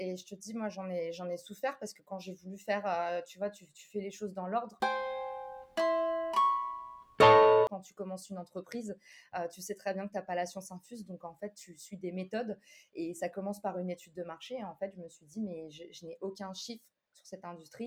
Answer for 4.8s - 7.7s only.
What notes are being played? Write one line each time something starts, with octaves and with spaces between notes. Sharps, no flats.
C5 G5 G#5
E4 C6
B5 C#6
A4 B4 C#5 D#5 A5 C#6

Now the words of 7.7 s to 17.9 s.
Quand tu commences une entreprise, euh, tu sais très bien que tu n'as pas la science infuse. Donc, en fait, tu suis des méthodes et ça commence par une étude de marché. Et en fait, je me suis dit, mais je, je n'ai aucun chiffre sur cette industrie.